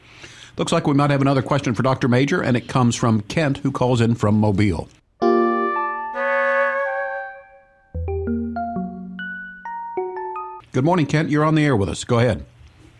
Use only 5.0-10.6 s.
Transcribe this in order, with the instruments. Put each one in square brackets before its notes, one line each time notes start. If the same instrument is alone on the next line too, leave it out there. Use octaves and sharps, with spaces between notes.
[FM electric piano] A#3 F4 G4 [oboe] D5
[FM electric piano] A5
[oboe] B3 [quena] C#5
[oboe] G5
[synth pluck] E2
G4
A#3
F5
F#3
F#6
A#5
F#4
A5
D#6